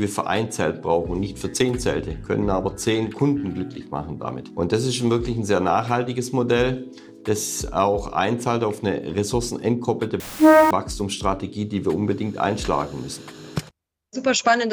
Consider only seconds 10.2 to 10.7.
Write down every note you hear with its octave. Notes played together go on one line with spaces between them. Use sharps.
D#4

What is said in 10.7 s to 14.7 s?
Wachstumsstrategie, die wir unbedingt einschlagen müssen. Super spannend.